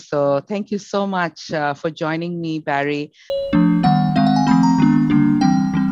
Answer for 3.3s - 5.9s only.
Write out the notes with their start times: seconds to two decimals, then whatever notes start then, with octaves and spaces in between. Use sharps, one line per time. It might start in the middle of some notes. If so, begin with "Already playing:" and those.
Already playing: C#5
3.53 F3 A3 D4
3.83 D#3 G3 B3 F#5
4.16 D#3 G#3 C4 F5
4.27 F#5
4.36 G#5
4.47 F3 A3 C4 B5
4.63 A#5
4.78 D#3 G#3 B3 D4
5.10 D3 G3 A#3 D4
5.41 E3 G3 C4 G5
5.74 E3 G3 C4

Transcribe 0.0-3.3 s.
So thank you so much uh, for joining me, Barry.